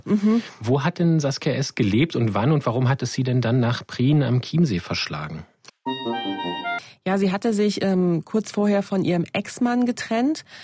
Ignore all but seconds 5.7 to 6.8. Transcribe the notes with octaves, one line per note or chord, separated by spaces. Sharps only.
C3 A#5
A#2
G5
G2
A#5
F2
F5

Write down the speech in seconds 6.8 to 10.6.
Ja, sie hatte sich ähm, kurz vorher von ihrem Ex-Mann getrennt